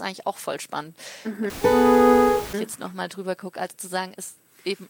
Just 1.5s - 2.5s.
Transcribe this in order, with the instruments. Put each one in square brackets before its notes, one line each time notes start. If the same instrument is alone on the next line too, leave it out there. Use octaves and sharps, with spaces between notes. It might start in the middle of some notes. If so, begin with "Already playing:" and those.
[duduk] B3 [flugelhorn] G#4 [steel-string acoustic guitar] A4 B4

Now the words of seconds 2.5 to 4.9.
ich jetzt nochmal drüber gucke, als zu sagen, es eben